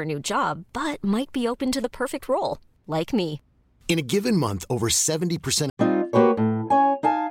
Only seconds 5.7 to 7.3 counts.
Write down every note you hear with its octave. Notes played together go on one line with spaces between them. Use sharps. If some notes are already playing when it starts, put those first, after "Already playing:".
G3 C4 D#4 F4
A#3 F#4 G4 B4 C#5
A2
C#4 C#5 G#5
D#4 F5 G#5 A5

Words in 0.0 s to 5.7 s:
a new job but might be open to the perfect role, like me. In a given month, over 70%